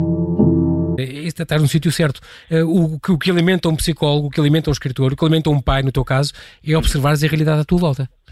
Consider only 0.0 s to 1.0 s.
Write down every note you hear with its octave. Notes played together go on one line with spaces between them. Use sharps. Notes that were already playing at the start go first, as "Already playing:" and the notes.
Already playing: F2 C3 E3
F2 C3 E3